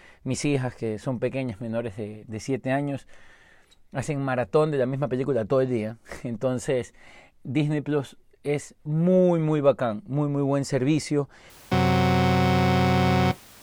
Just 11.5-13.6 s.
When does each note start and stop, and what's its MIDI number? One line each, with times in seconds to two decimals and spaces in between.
11.72 13.31 42
11.72 13.31 48
11.72 13.31 54